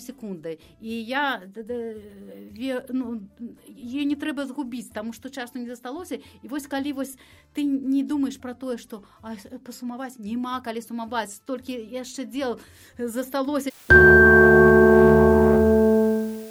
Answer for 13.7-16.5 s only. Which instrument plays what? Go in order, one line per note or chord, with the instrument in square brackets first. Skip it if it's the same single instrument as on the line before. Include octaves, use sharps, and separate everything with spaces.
[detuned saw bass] D#2 [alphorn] A3 [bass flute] F#4 [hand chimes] G6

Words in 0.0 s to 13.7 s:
секундай і я ну, е не трэба згубіць таму што часу не засталося. І вось калі вось ты не думаеш про тое што пасумаваць няма калі сумаваць столькі яшчэ дел засталося